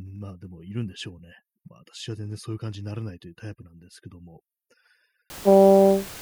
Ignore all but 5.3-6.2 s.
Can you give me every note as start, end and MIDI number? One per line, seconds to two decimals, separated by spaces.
5.46 5.97 55